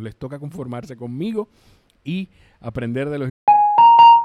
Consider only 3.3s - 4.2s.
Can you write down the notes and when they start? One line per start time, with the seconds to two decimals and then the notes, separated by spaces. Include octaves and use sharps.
3.48 G#5
3.78 A#5
3.99 A#5